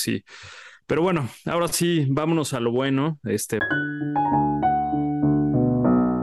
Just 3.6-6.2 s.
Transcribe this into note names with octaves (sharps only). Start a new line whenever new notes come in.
G#6
D3 F#6
D3
G#5
A#5
D2 G#5
D3 F#5
D3
D2
B2
B1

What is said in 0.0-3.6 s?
sí. Pero bueno, ahora sí, vámonos a lo bueno. Este